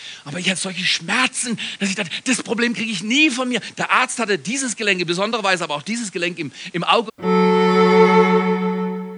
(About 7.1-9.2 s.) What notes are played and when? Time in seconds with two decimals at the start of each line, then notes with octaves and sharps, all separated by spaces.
7.21 F#3 A4